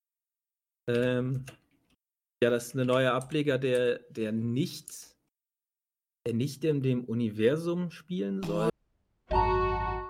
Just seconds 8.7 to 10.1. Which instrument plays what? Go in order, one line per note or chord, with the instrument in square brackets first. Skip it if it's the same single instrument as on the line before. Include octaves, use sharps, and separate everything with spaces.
[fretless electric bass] G#1 F#2 [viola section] F#4 [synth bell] D#5 A5 A#5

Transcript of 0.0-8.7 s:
Ähm, ja, das ist eine neue Ableger, der, der nicht. Der nicht in dem Universum spielen soll.